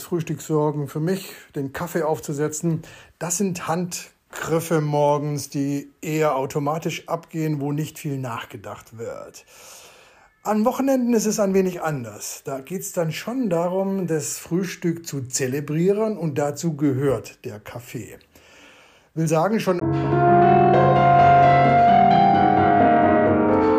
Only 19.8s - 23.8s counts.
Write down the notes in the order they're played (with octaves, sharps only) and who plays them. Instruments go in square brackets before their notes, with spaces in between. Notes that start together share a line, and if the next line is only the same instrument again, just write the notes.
[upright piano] C#2 [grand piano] E4
[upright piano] C#2
[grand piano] F4
[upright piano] G3
[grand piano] F#4
[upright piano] C#2
[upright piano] C#2 [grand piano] C5
[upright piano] C#2 [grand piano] F5
[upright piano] C#2 [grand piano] F5
[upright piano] C#2 [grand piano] E5
[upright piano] A#3 [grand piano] F5
[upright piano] G3 [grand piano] F#5
[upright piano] E3 [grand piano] G5
[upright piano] G#2 [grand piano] F#5
[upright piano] G#2 [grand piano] F5
[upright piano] A#3 [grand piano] D#5
[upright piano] G#2 [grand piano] D#5
[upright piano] G#2 [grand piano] A#4
[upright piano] C4 [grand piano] A4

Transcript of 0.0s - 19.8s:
Frühstück sorgen, für mich den Kaffee aufzusetzen. Das sind Handgriffe morgens, die eher automatisch abgehen, wo nicht viel nachgedacht wird. An Wochenenden ist es ein wenig anders. Da geht es dann schon darum, das Frühstück zu zelebrieren und dazu gehört der Kaffee. Will sagen, schon